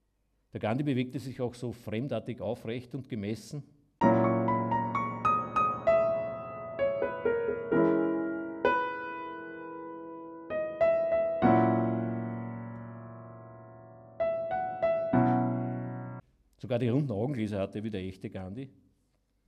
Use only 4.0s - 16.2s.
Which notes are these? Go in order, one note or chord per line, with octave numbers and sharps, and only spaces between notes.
A#2 F#3 C#4 E4 A#5
C#6
B5
A#5
C#6
D#6
D#6
E5
C#5
B4
A#4
A#4
E3 G#3 C#4 E4 A#4
B4
D#5
E5
E5
A#2 F#3 C#4 E4 F#5
E5
F#5
E5
B2 F#3 C#4 E4 F#5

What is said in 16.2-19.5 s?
Sogar die runden Augengläser hatte wie der echte Gandhi.